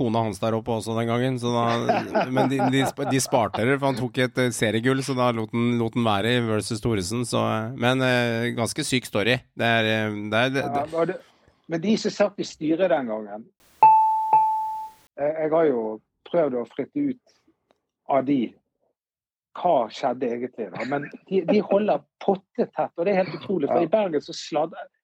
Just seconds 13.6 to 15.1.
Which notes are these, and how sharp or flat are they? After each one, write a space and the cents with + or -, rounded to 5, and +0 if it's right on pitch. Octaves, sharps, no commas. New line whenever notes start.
A5 -5
A5 -10